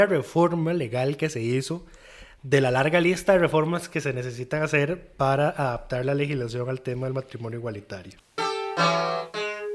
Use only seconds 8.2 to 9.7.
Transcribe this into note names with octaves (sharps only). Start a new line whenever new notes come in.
G4 A4
E3 F#3 C#4
G#3